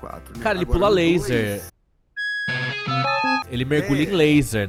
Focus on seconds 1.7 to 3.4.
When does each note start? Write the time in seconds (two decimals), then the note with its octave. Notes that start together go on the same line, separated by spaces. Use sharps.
2.17 G#6
2.48 C3 B3
2.69 G#4
2.88 C3 B3 F5 E6
3.04 C#5 G#5 A5 D#6 A6
3.24 C4 G#6